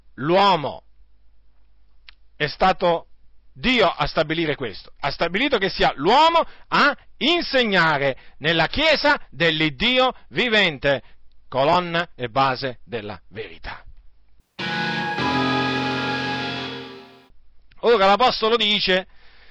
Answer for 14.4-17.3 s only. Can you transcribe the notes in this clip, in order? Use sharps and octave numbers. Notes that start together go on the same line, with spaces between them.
D2 F3 F#3 A#4 B4 G#5
F1 A#3 G4 B4 D#5 E5 B5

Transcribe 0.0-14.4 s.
l'uomo. È stato Dio a stabilire questo, ha stabilito che sia l'uomo a insegnare nella Chiesa dell'Iddio vivente, colonna e base della verità.